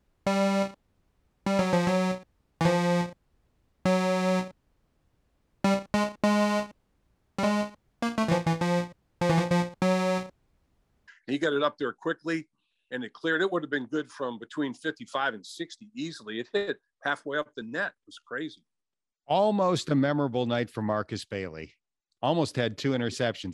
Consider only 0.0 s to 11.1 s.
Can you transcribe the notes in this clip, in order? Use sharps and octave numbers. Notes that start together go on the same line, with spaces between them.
G3
G3
F#3
F3
F#3
E3
F3
F#3
G3
G#3
G#3
G3
G#3
A#3
A3
E3
F3
E3
F3
F3
E3
F3
F3
F#3